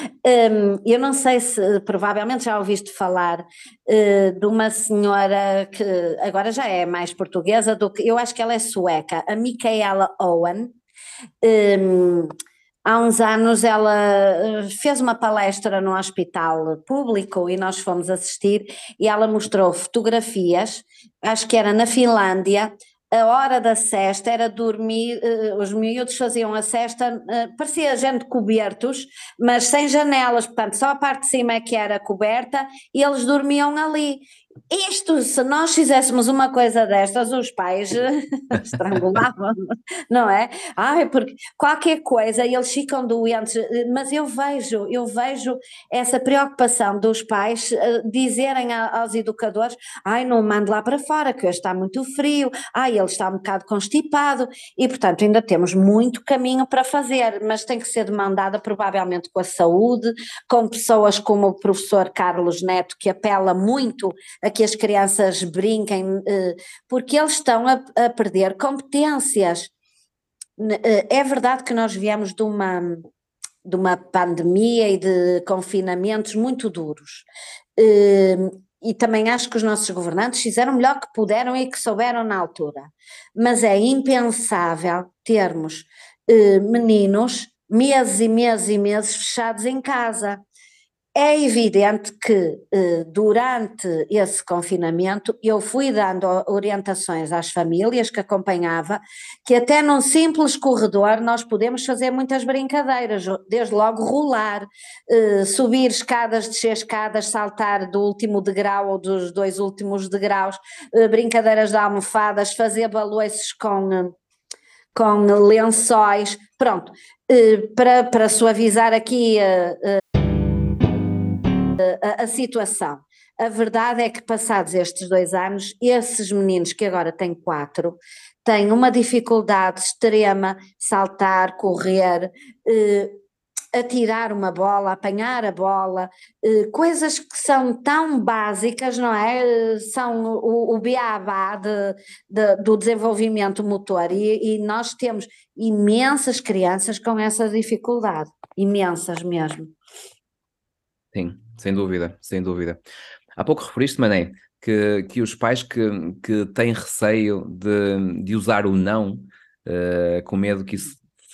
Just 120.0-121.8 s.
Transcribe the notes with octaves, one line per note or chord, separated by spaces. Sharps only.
C#2 G2 D3 E3
G2 F3 B3
D1 F#3 C4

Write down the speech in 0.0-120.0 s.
Um, eu não sei se, provavelmente já ouviste falar uh, de uma senhora que agora já é mais portuguesa do que, eu acho que ela é sueca, a Micaela Owen. Um, há uns anos ela eh, fez uma palestra no hospital público e nós fomos assistir e ela mostrou fotografias, acho que era na Finlândia, a hora da cesta era dormir, uh, os miúdos faziam a cesta, uh, parecia gente cobertos, mas sem janelas, portanto só a parte de cima é que era coberta e eles dormiam ali. Isto, se nós fizéssemos uma coisa destas, os pais estrangulavam, não é? Ai, porque qualquer coisa eles ficam doentes, mas eu vejo, eu vejo essa preocupação dos pais uh, dizerem a, aos educadores, ai, não mando lá para fora, que hoje está muito frio, ai, ele está um bocado constipado, e portanto ainda temos muito caminho para fazer, mas tem que ser demandada provavelmente com a saúde, com pessoas como o professor Carlos Neto, que apela muito a que as crianças brinquem, eh, porque eles estão a, a perder competências. Eh, é verdade que nós viemos de uma, de uma pandemia e de confinamentos muito duros. Eh, e também acho que os nossos governantes fizeram o melhor que puderam e que souberam na altura. Mas é impensável termos meninos meses e meses e meses fechados em casa. É evidente que eh, durante esse confinamento eu fui dando orientações às famílias que acompanhava, que até num simples corredor nós podemos fazer muitas brincadeiras, desde logo rolar, eh, subir escadas, descer escadas, saltar do último degrau ou dos dois últimos degraus, eh, brincadeiras de almofadas, fazer baloiços com com lençóis, pronto, eh, para, para suavizar aqui a,